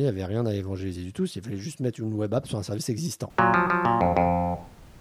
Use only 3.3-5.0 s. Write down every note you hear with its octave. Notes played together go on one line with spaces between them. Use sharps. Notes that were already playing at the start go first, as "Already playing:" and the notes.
A#2 F#3
F3
F3
A#2
F2
F2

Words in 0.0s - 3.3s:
n'y avait rien à évangéliser du tout. Il fallait juste mettre une web app sur un service existant.